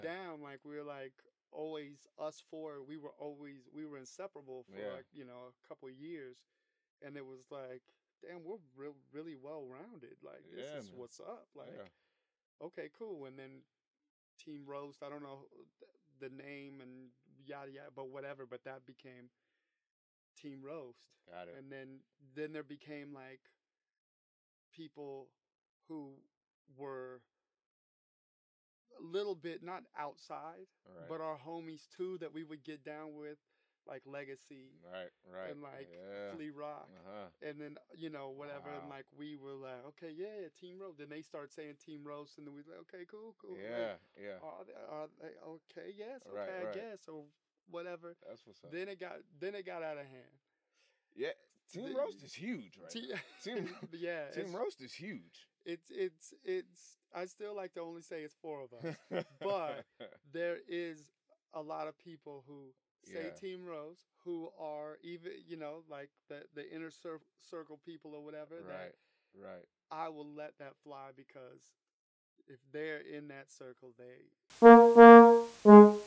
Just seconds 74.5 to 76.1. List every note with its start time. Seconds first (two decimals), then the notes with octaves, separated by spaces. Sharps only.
74.63 A#3
74.97 A#3
75.66 G#3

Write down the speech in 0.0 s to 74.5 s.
down, like we were like always us four. We were always we were inseparable for Yeah. like you know a couple of years, and it was like, damn, we're real really well rounded. Like this Yeah, is man. what's up. Like okay, cool. And then Team Roast, I don't know the name and yada yada, but whatever. But that became Team Roast, Got it. and then then there became like people who were a little bit not outside, right. but our homies too that we would get down with, like Legacy right. Right. and like yeah. Flea Rock. Uh-huh. And then you know whatever, and like we were like, okay, yeah, Team Roast. Then they start saying Team Roast, and then we like, okay, cool, cool. Yeah. Yeah. are they, are they okay? Yes, okay, Right, I right. guess, or whatever. That's what's up. Then it got then it got out of hand. Yeah, Team The- Roast is huge, right? Te- Team yeah, Team Roast is huge. it's it's it's. I still like to only say it's four of us. But- there is a lot of people who say Yeah. Team Roast who are even you know like the the inner cir- circle people or whatever right, that right. I will let that fly because if they're in that circle they